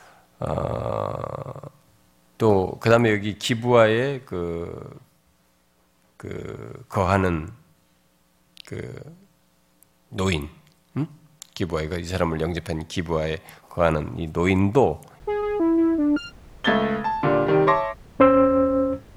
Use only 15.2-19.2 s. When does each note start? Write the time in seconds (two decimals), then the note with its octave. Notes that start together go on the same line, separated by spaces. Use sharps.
15.27 G#4
15.42 G#4
15.60 E4
15.77 E4
15.98 D4
16.16 F6
16.64 C#2 A3 G#6 A6 G7
17.04 A5
17.23 A#2 D3 G3
17.46 C3 D#3 G3
17.67 C#5 E5 A5 C6 D6 A#6
18.19 E2 C#4 C5 E6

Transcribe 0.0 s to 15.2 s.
어, 또 그다음에 여기 기부아의 그그 거하는 그 노인, 음? 기부아이가 이 사람을 영접한 기부아에 거하는 이 노인도